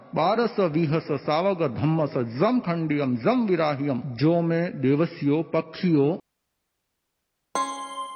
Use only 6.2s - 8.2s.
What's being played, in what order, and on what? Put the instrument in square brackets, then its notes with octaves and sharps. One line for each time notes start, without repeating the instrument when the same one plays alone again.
[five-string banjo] C#4 [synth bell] C6